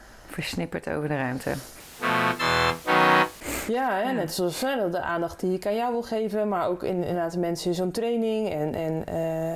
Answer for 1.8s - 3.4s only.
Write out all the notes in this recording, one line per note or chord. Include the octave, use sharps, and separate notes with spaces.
B2 F3 A3
E2 B2 C6 E6 A6
D#3 F#3 B3 C#4 D#4